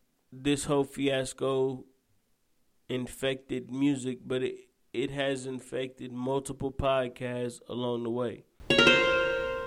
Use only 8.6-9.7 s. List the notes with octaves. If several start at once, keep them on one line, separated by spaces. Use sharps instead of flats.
C#5
A#4
C5